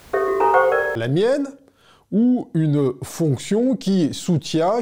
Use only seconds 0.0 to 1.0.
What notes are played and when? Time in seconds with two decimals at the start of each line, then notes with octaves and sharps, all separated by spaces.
0.13 G4 A4 C#5 E5
0.28 F#4
0.40 A4 C#5 G#5 A#5
0.54 C5 C#5 F#5 G5 C#6
0.72 A#4 D5 G5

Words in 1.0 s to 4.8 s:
la mienne, ou une fonction qui soutient,